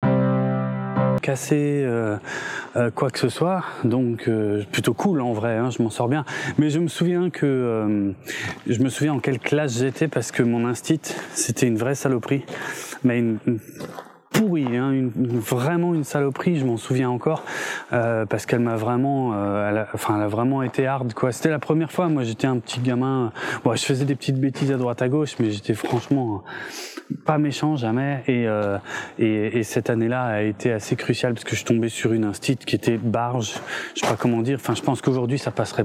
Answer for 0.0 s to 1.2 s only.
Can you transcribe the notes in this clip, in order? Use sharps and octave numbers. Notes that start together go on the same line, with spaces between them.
C3 G3 C4
C3 G3 C4